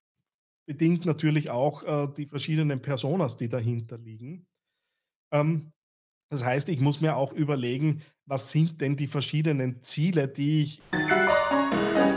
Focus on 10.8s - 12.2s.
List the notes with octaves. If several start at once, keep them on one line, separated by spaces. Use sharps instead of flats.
D#3 F#3 A6
G3 F#4 E5 F#6 C7 C#7
D5 D#5 A#5 C6
C#4 A#5 C#6
C2 E3 G#3
G3 B3 C#4 D#5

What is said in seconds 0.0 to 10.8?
bedingt natürlich auch äh, die verschiedenen Personas, die dahinter liegen. Ähm, das heißt, ich muss mir auch überlegen, was sind denn die verschiedenen Ziele, die ich